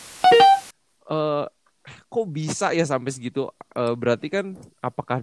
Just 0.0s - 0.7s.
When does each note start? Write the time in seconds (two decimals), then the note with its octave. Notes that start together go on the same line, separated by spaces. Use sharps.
0.24 F#5
0.32 A#4
0.40 G5